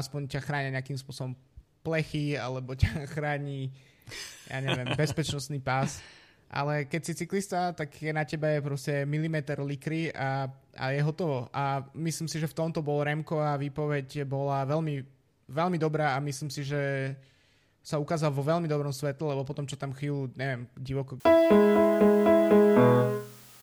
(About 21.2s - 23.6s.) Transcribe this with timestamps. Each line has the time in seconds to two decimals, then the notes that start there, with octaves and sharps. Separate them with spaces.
21.25 E4
21.50 G#3
21.76 E4
22.01 G#3
22.26 E4
22.51 G#3
22.76 B2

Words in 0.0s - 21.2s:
aspoň ťa chránia nejakým spôsobom plechy, alebo ťa chráni, ja neviem, bezpečnostný pás. Ale keď si cyklista, tak je na tebe proste milimeter likry a, a je hotovo. A myslím si, že v tomto bol Remko a výpoveď bola veľmi veľmi dobrá a myslím si, že sa ukázal vo veľmi dobrom svetle, lebo potom, čo tam chvíľu, neviem, divoko